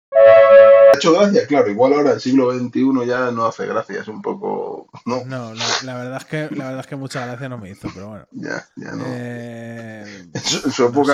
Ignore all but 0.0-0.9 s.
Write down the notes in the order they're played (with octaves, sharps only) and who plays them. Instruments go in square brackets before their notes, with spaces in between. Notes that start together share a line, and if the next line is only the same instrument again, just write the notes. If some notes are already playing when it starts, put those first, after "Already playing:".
[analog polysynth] C#5 E5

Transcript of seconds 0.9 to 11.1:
hecho gracia, claro. Igual ahora el siglo XXI ya no hace gracia, es un poco. No, no, la, la verdad es que la verdad es que mucha gracia no me hizo, pero bueno. ya, ya no. Eh, En su, en su época